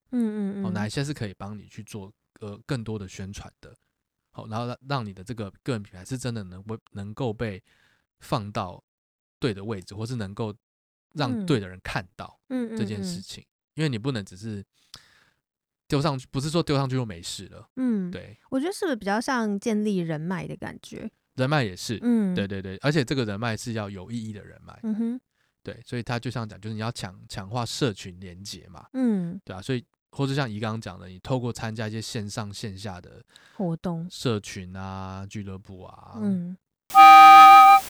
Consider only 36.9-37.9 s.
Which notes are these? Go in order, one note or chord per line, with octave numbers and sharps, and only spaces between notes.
G5 D#6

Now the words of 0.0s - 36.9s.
嗯嗯嗯。哦，哪一些是可以帮你去做呃更多的宣传的？好，然后让让你的这个个人品牌是真的能够能够被放到对的位置，或是能够。让对的人看到这件事情，因为你不能只是丢上去，不是说丢上去就没事了。嗯，对，我觉得是不是比较像建立人脉的感觉？人脉也是，嗯，对对对，而且这个人脉是要有意义的人脉。嗯哼，对，所以他就像讲，就是你要强强化社群连接嘛。嗯，对啊，所以或者像怡刚刚讲的，你透过参加一些线上线下的活动、社群啊、俱乐部啊，嗯，